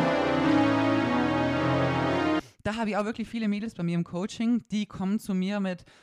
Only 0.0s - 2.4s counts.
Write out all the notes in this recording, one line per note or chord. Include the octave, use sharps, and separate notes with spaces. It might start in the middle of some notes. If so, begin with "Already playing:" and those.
Already playing: D#2 C#3 E3 C4 D4
A2 E3 C#4 D#4
E2 B2
F2 C3 E3
F#2 D#4 F4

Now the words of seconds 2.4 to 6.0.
da habe ich auch wirklich viele Mädels bei mir im Coaching, die kommen zu mir mit